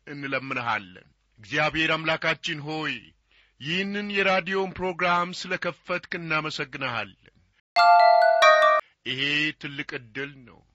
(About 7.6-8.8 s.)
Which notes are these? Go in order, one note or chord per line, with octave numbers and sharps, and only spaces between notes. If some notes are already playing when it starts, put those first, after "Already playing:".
F5 A5 D6 F6
E5
F#6
D#5 C#6 D#6 G6 A#6 D7
D6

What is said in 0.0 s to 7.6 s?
እንለምንሃለን። እግዚአብሔር አምላካችን ሆይ ይህንን የራዲዮን ፕሮግራም ስለ ከፈትክ እናመሰግንሃለን።